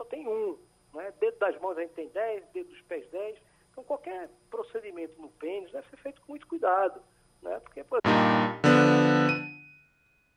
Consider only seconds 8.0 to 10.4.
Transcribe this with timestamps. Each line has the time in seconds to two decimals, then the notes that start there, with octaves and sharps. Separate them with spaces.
8.04 G2 A#2 D#4 G4
8.64 D3 F3 B3 D4
9.29 D#7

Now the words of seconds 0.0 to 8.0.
tem um. Né? Dedo das mãos a gente tem 10, dedo dos pés 10. Então qualquer procedimento no pênis deve ser feito com muito cuidado. Né? Porque, por